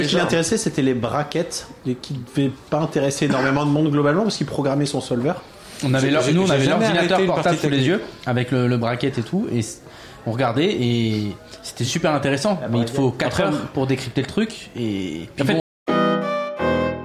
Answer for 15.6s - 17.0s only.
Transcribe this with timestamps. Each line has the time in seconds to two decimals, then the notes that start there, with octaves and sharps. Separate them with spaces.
15.88 E3 G3 B3 D#5
16.23 D5
16.59 E2 B2 G#3 B3 D#4 C5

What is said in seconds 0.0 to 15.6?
Ce qui l'intéressait, c'était les braquettes, et qui ne devaient pas intéresser énormément de monde globalement, parce qu'il programmait son solver. On avait nous on avait l'ordinateur portable sous les yeux avec le, le bracket et tout et on regardait et c'était super intéressant. Mais il te faut 4 Après, heures pour décrypter le truc et en fait bon,